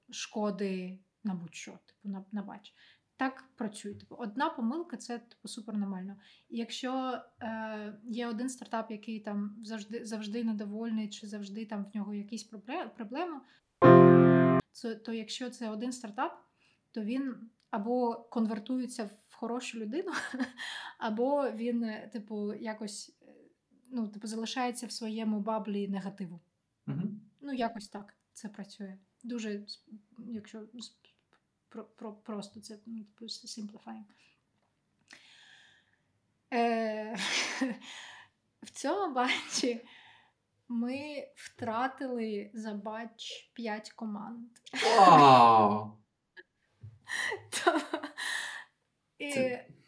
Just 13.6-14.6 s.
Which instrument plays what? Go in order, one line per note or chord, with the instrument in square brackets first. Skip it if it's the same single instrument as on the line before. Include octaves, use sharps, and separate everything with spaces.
[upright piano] C3 F3 C4 F4 C5